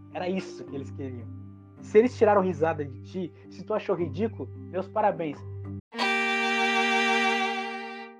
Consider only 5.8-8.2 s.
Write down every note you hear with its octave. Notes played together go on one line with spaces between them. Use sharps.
A#3 G4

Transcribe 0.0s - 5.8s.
Era isso que eles queriam. Se eles tiraram risada de ti, se tu achou ridículo, meus parabéns.